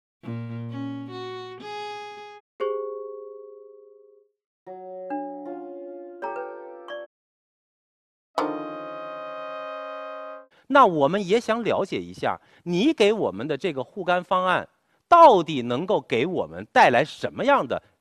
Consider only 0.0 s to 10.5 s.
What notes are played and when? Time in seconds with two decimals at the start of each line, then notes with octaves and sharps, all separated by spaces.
0.22 A#2
0.70 C#4
1.11 F#4
1.61 G#4
2.60 G4 G#4 C5 C#6
4.66 F#3
5.10 D4
5.45 C#4 F4
6.22 G4 A4 C#5 G#5 A#5
6.36 B4 G5
6.88 D5 C#6
8.38 D3 D#3 F3 C#4 C5 D#5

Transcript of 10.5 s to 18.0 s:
那我们也想了解一下你给我们的这个护肝方案到底能够给我们带来什么样的